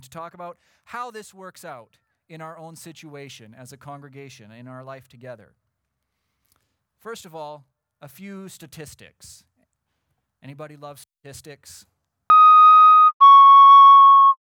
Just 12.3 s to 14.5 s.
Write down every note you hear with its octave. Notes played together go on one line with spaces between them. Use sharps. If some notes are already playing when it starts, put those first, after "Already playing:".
Already playing: D#6
C#6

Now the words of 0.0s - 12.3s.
to talk about how this works out in our own situation as a congregation, in our life together. First of all, a few statistics. Anybody love statistics?